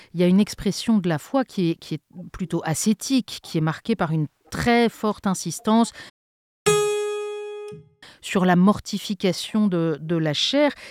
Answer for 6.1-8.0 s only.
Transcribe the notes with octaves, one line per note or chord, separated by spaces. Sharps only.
G#4